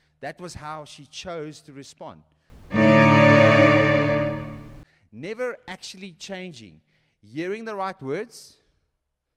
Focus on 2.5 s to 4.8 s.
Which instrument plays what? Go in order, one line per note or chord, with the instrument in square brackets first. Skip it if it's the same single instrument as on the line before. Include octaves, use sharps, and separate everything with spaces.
[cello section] A2 D3 D4 D#4 C#5 D5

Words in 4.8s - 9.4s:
Never actually changing, hearing the right words,